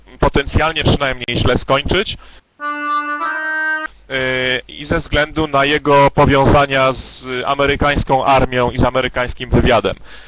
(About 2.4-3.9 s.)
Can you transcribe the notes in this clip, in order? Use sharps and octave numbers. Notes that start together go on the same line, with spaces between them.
D4
D4
D4
E4
D#4